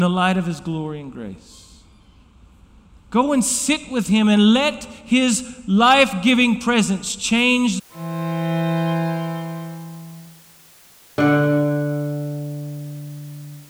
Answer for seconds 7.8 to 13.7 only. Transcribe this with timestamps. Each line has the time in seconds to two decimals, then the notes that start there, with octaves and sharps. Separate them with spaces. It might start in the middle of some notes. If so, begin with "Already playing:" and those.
7.95 E3 C5
11.18 D3 F#5